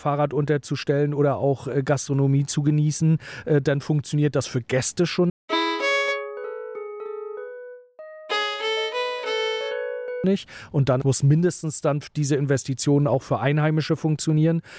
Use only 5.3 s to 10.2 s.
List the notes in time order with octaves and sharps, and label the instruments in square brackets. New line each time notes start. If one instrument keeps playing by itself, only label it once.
[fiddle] E4 [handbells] G#4
[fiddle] C#5
[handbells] G#4
B4
A4
G#4
A4
G#4
B4
D#5
[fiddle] G#4 [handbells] C#5
[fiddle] A4
[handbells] D#5
[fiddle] B4
[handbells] C#5
[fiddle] A4 [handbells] B4
[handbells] C#5
B4
B4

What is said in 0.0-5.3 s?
Fahrrad unterzustellen oder auch äh, Gastronomie zu genießen, äh, dann funktioniert das für Gäste schon